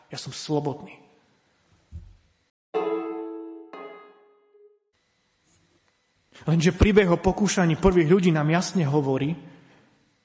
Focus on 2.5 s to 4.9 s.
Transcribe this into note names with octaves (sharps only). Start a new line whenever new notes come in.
E4 G#4 A4 F#5
G#4